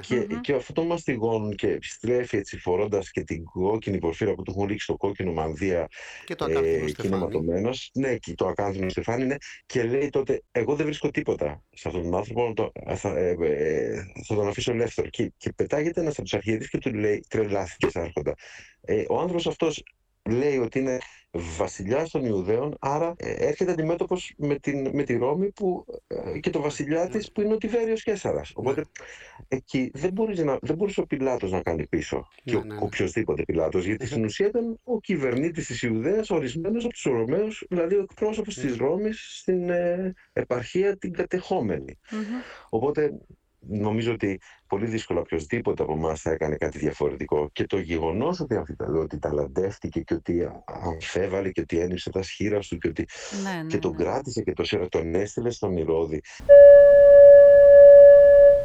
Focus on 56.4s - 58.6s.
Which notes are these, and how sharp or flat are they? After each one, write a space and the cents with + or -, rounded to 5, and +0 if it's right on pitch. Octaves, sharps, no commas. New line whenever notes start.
C#5 +45